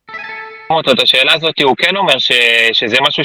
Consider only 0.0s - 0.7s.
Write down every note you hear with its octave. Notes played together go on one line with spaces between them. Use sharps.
A4
E5
G#5
A5
A4